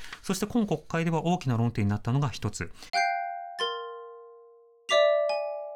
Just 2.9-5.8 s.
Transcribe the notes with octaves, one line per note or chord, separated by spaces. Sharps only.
F5 G5 F#6 G6 C7
A#4 C6 A6
D5 E5 D6 B6 F7
G#5